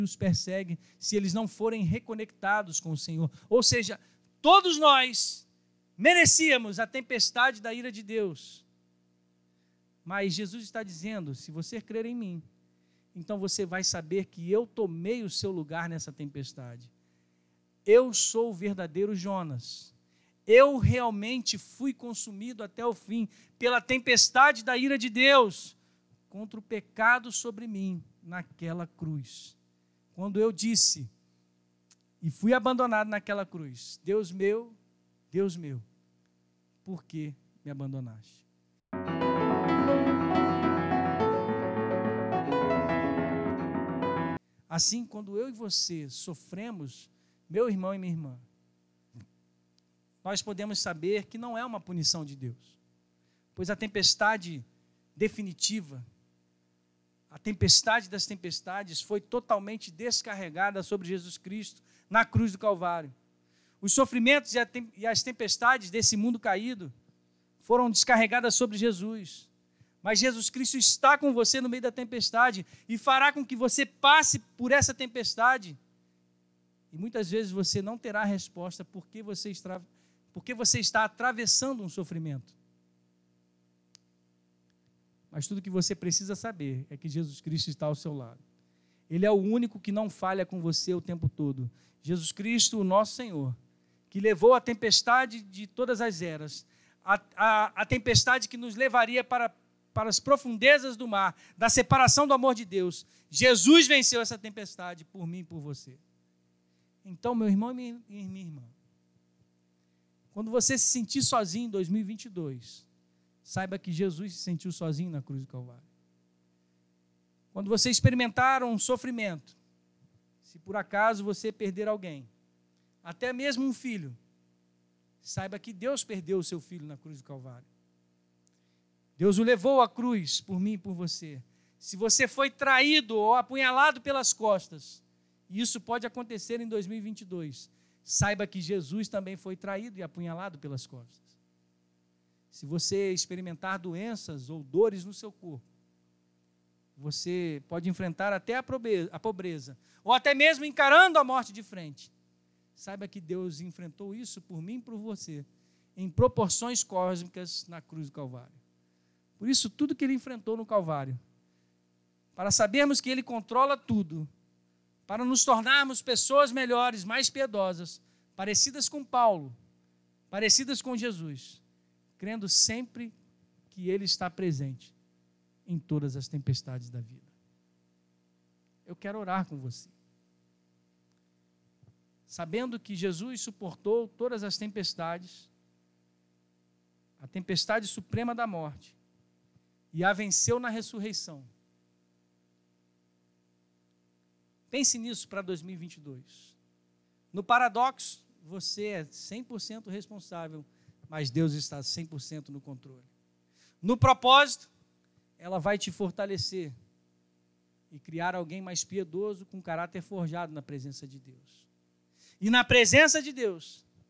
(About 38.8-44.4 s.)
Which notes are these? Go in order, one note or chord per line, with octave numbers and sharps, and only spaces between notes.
F#2
E3
F#2 B4
E3 A4
F#2 F#4
E3 E4
F#2
C#4
E3
F#2 E4
E3
F#4
F#2 E4
E3
F#2 E4
E3
F#2 F#4
E3
A2 A4
F#3
A2
F#3
A2
F#3
A2
F#3
E3 F#4
C#3
B4
E2
E5
E2
E3 E5
C#3
E2
E2
F#2
E3
F#2
E3
F#2 B4
E3